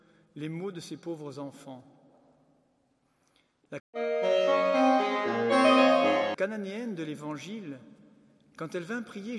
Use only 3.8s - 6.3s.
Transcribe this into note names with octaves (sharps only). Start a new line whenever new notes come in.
A#3 D#5
F#3
C#4
C4
G#3
A#2
C4 C#5
D#5
F3 C#5
G#2